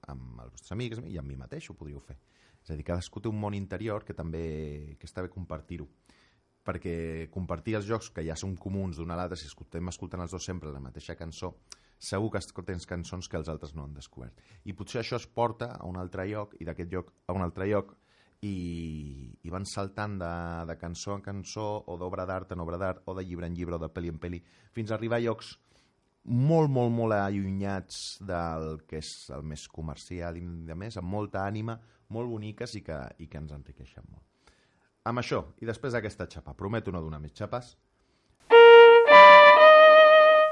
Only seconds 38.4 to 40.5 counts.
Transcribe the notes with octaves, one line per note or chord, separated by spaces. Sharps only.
A#4
D5 B5
D#5